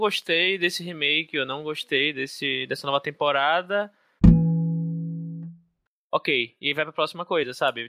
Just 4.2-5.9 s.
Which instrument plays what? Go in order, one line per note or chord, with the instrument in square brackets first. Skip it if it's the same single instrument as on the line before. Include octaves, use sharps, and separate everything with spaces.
[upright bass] E3 C#4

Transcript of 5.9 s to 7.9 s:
Ok, e vai pra próxima coisa, sabe?